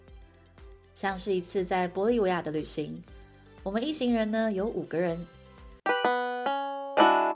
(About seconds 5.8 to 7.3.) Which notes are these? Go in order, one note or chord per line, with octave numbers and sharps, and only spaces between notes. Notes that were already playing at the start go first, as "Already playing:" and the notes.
G4 B4
B3
C#4
G#3 D4 E4 F#4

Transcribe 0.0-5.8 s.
像是一次在玻利维亚的旅行，我们一行人呢有五个人，